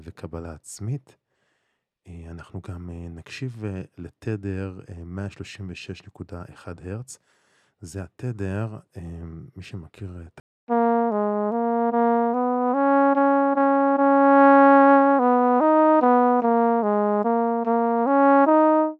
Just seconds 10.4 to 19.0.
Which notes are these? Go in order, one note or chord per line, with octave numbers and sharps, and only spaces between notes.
A#3
G#3
A#3
A#3
B3
C#4
C#4
C#4
C#4
B3
D#4
B3
A#3
G#3
A#3
A#3
C#4
D#4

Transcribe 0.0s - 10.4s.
וקבלה עצמית. אה, אנחנו גם אה, נקשיב לתדר 136.1 הרץ. זה התדר, מי שמכיר את